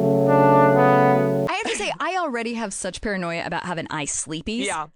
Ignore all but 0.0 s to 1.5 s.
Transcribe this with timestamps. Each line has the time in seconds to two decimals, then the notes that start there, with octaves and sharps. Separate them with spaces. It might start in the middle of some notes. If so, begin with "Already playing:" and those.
Already playing: C#3 F#3 A3
0.27 D4
0.74 B3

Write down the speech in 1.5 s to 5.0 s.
I have to say, I already have such paranoia about having eye sleepies. Yeah.